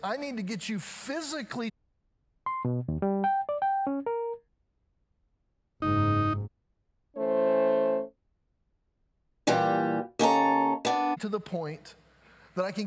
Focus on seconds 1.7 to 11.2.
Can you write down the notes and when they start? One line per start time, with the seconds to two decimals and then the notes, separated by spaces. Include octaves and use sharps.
2.46 C6
2.65 B2
2.88 D#2
3.02 G3
3.24 G5
3.49 D5
3.62 G5
3.87 C#4
4.06 A#4
5.82 F#1 G#2 D#4
7.17 E3 A3 C#4 C5
9.47 A#2 E3 G3 G4
10.19 D#2 C#4 A4 A#5
10.85 B3 D4